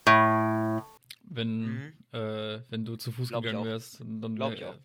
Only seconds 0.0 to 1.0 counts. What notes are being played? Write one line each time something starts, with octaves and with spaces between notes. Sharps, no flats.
A2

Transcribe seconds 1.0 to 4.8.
wenn, Mhm. äh, wenn du zu Fuß Glaub gegangen wärst und dann Glaub wär- auch.